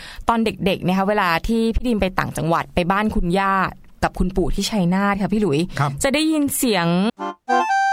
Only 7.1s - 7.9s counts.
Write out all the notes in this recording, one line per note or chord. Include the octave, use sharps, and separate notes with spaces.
G3 D4 F4
B3 F4 G5
A5
G5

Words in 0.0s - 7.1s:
ตอนเด็กๆนะคะเวลาที่พี่ดิมไปต่างจังหวัดไปบ้านคุณย่ากับคุณปู่ที่ชัยนาทค่ะพี่หลุยครับจะได้ยินเสียง